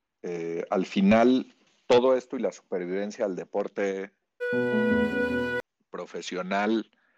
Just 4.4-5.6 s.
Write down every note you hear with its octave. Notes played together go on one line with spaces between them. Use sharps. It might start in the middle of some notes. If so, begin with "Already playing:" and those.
Already playing: B4
B2
A3
E2
C#4
B2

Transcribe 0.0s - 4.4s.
eh, al final todo esto y la supervivencia al deporte